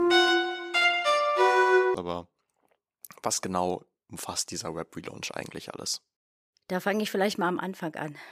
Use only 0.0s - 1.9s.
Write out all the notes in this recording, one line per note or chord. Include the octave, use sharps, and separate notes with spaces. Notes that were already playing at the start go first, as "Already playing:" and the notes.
Already playing: F4
F#5
F5
D5
F#4 B4